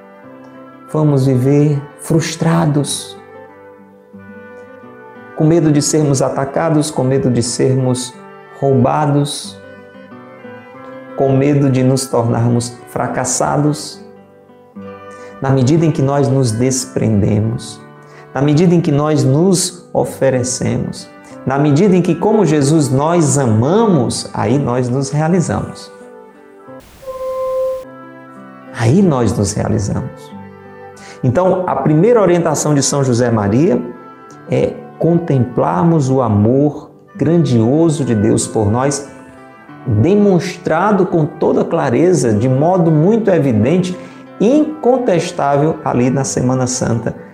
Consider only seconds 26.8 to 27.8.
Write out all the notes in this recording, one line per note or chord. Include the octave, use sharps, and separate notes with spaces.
C5